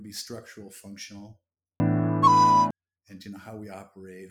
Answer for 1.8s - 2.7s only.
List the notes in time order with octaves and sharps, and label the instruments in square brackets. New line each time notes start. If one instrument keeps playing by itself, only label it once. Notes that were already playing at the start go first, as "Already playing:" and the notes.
Already playing: [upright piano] A2 E3 B3 D4
[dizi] C#6
B5